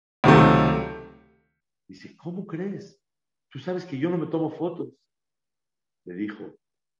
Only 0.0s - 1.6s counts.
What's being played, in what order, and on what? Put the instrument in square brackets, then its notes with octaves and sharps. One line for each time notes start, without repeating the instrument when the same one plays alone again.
[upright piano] C#2 C3 D#3 F#3 A3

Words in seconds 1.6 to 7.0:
Dice, ¿cómo crees? Tú sabes que yo no me tomo fotos. Le dijo,